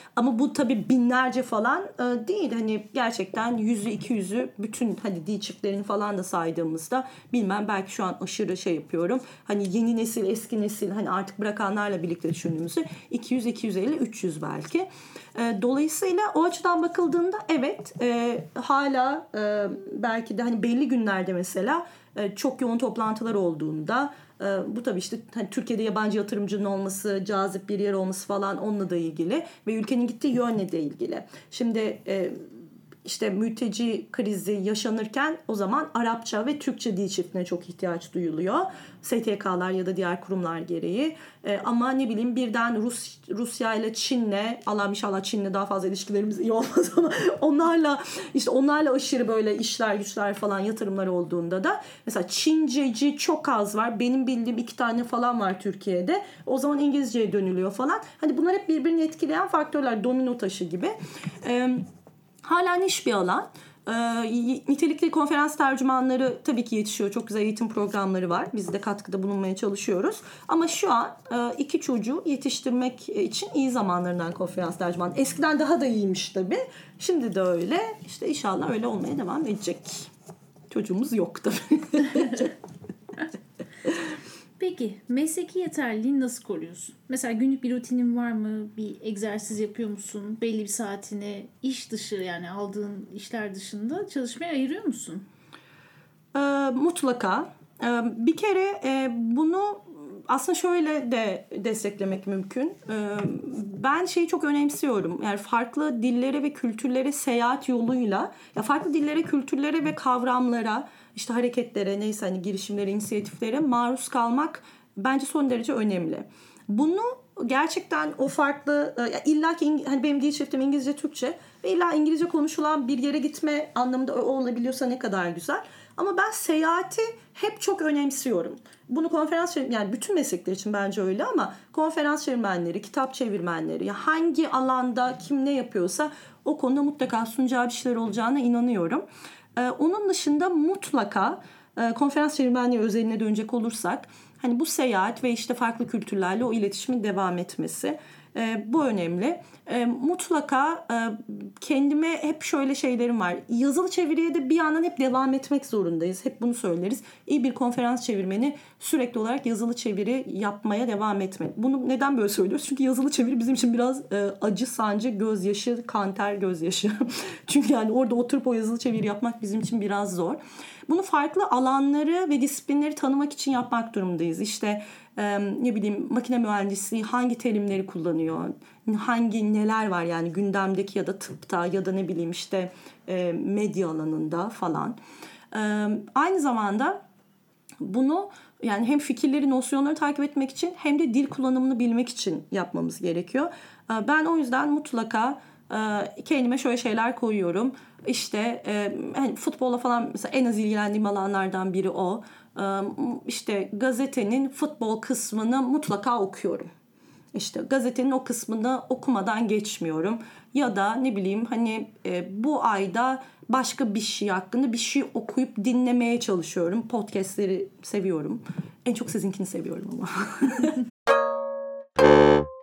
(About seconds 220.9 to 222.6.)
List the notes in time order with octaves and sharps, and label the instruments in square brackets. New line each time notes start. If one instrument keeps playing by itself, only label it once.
[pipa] A#3 C#5 D#5
[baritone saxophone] D2 [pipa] C5